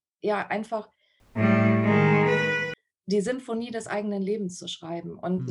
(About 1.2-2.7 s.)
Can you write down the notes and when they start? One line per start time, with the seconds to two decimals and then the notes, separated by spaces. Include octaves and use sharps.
1.36 A2 G3
1.83 D#3 G#3
2.28 B4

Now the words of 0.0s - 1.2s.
ja, einfach